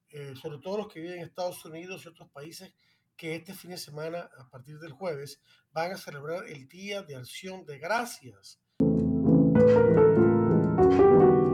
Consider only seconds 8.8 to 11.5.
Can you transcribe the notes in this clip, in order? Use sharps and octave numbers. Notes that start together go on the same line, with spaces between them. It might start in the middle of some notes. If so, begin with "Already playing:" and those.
Already playing: F2 C#3 E3 A3 C4
F2
C#3 E3 A3 C4
A2 B4
A#4
E3 G#3
A4
A2 F4
E3 G#3
F#2 F#4
G4
D#3 G3 B3
F#4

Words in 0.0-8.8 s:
sobre todo los que viven en Estados Unidos y otros países, que este fin de semana, a partir del jueves, van a celebrar el Día de Acción de Gracias